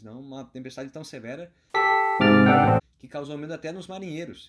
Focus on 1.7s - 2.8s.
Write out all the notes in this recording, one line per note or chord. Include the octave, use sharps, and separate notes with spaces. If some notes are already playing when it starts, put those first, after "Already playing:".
G4 A4 B6
G#2 C3 D6 F6 A6
B3 D4 A4 F#5 G5
A1 C4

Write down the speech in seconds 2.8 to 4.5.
que causou medo até nos marinheiros.